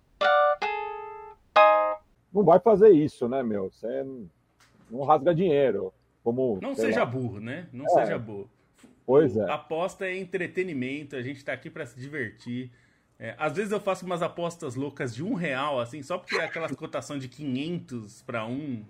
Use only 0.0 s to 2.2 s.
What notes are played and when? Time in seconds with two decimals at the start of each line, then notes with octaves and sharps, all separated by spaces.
0.21 D5 F5 F#5
0.62 G#4 A4
1.56 D#4 C5 G#5 D#6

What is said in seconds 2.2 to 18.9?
Não vai fazer isso, né, meu? Você não rasga dinheiro. Como, não seja lá. burro, né? Não é. seja burro. Pois é. Aposta é entretenimento, a gente tá aqui para se divertir. É, às vezes eu faço umas apostas loucas de um real, assim, só porque é aquela cotação de 500 para um.